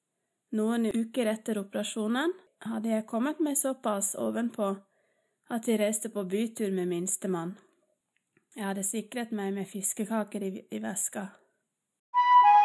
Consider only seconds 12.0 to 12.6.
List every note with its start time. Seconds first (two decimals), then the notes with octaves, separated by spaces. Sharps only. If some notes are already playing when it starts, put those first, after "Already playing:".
12.15 B5
12.43 G#5